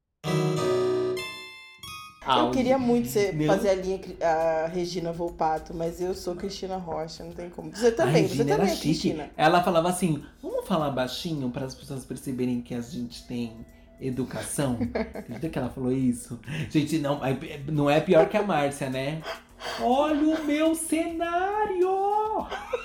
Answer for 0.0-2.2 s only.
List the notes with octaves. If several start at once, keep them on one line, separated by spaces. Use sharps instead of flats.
D3 D#3 F#3 E4
B1 F#2 B3 D#4 D5
A5 C6
C#6 D#6